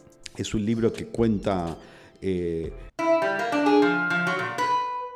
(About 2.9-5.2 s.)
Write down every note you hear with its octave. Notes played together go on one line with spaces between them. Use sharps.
E4
G3
A#3
D4
G#4
F3
F3
F#3
A#2
B4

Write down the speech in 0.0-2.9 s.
es un libro que cuenta, eh,